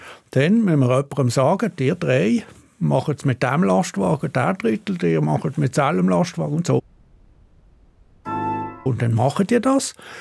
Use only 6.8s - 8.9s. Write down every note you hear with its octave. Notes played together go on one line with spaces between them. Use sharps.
G#1 E4 F4 C#5 A5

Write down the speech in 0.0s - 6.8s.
Dann müssen wir jemandem sagen, die drei machen es mit dem Lastwagen, der Drittel, die machen es mit diesem Lastwagen und so.